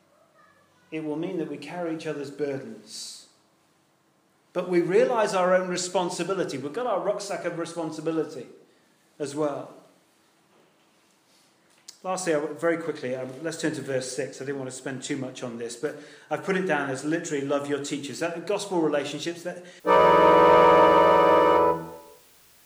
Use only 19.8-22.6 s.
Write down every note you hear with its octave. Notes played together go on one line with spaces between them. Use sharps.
E2 F#3 D#4 A4 B4 D5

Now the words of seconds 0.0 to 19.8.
It will mean that we carry each other's burdens. But we realize our own responsibility. We've got our rucksack of responsibility as well. Lastly, very quickly, um, let's turn to verse 6. I didn't want to spend too much on this, but I've put it down as literally love your teachers. That gospel relationships, that